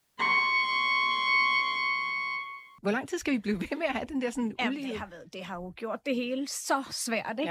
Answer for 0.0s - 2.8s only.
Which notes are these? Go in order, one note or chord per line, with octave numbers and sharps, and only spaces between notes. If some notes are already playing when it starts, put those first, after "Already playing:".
C6 C#6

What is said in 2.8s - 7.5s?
Hvor lang tid skal vi blive ved med at have den der sådan Jamen, ulige... det, har været, det har jo gjort det hele så svært, ikke?